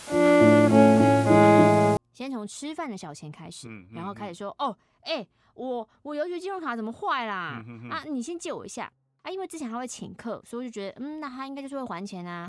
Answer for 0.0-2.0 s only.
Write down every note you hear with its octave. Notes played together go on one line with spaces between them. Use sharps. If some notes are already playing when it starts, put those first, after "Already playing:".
F3 D4
A2
A3 C#4
A2 C#4
E3 G#3
E3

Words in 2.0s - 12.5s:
先从吃饭的小钱开始，然后开始说：“哦，哎，我我邮局金融卡怎么坏啦？啊，你先借我一下。”啊，因为之前他会请客，所以我就觉得，嗯，那他应该就是会还钱啊。